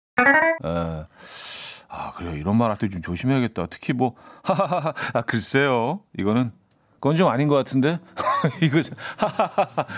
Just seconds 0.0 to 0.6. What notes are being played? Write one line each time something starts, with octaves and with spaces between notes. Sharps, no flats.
B3
C#4
D#4
E4